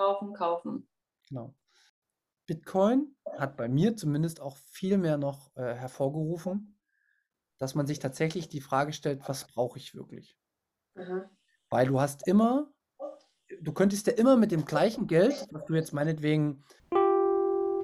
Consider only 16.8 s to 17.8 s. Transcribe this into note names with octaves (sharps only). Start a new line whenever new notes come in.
F4 G4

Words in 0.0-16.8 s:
kaufen, kaufen. Genau. Bitcoin hat bei mir zumindest auch viel mehr noch äh, hervorgerufen, dass man sich tatsächlich die Frage stellt, was brauche ich wirklich? Mhm. Weil du hast immer, du könntest ja immer mit dem gleichen Geld, was du jetzt meinetwegen,